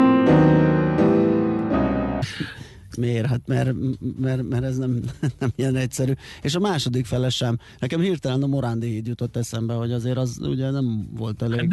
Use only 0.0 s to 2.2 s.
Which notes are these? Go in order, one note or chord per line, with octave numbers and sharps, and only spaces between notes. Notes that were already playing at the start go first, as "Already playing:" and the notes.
Already playing: A2 F3 A#3 C4
D#2 D#3 F#3 B3 D4
A2 E3 G3 B3
C2 B2 G#3 C#4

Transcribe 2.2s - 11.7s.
Miért? Hát mert, mert, mert ez nem, nem ilyen egyszerű. És a második fele sem. Nekem hirtelen a Morándi híd jutott eszembe, hogy azért az ugye nem volt elég, hát